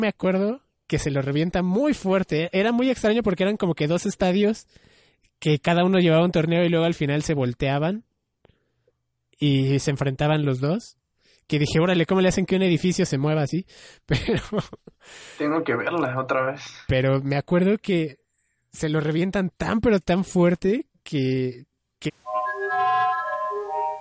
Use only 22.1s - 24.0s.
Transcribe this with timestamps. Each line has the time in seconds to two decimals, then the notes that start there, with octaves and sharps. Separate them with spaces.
22.26 D#5 F#5 C6
22.45 G4 G#6
22.68 F#5 C6 E6 G#6
23.21 D5 D#5 C6
23.50 G#4
23.67 D#5 G5 A#5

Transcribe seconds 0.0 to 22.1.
me acuerdo que se lo revienta muy fuerte. Era muy extraño porque eran como que dos estadios que cada uno llevaba un torneo y luego al final se volteaban y se enfrentaban los dos. Que dije, órale, ¿cómo le hacen que un edificio se mueva así? Pero, Tengo que verla otra vez. pero me acuerdo que se lo revientan tan, pero tan fuerte que, que